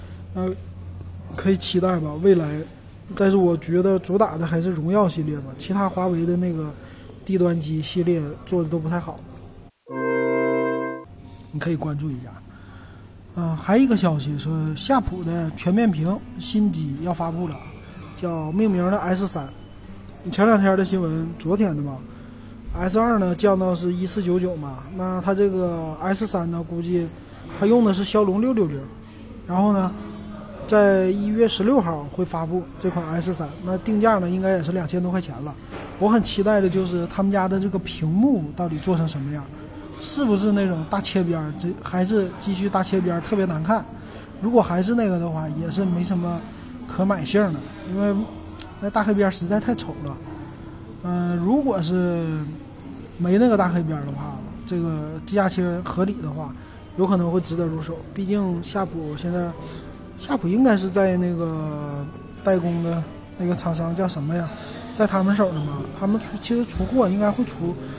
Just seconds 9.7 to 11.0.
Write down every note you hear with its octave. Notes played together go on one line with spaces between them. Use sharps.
C3 E4 A#4 C5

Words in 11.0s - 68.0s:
你可以关注一下。嗯，还有一个消息是夏普的全面屏新机要发布了，叫命名的 S 三。前两天的新闻，昨天的吧。S 二呢降到是一四九九嘛，那它这个 S 三呢，估计 它用的是骁龙六六零，然后呢。在一月十六号会发布这款 S 三，那定价呢应该也是两千多块钱了。我很期待的就是他们家的这个屏幕到底做成什么样，是不是那种大切边儿，这还是继续大切边儿特别难看？如果还是那个的话，也是没什么可买性的，因为那大黑边实在太丑了。嗯，如果是没那个大黑边的话，这个价切合理的话，有可能会值得入手。毕竟夏普现在。夏普应该是在那个代工的那个厂商叫什么呀？在他们手上嘛，他们出其实出货应该会出